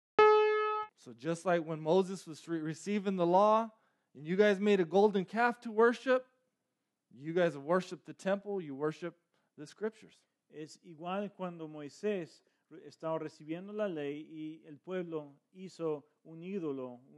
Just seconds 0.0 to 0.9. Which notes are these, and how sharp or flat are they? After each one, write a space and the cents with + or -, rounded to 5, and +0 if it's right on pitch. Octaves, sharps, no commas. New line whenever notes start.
G#4 +45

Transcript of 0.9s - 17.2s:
So just like when Moses was re- receiving the law, and you guys made a golden calf to worship, you guys have worshiped the temple, you worship the scriptures. Es igual cuando Moisés estaba recibiendo la ley y el pueblo hizo un ídolo,